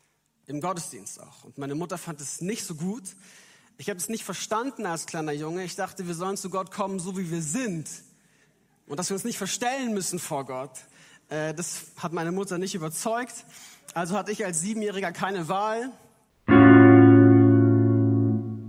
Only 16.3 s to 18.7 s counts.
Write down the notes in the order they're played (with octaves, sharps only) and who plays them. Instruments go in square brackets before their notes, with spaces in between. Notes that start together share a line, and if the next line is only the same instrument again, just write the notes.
[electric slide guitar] A2 C#4 F4 F#4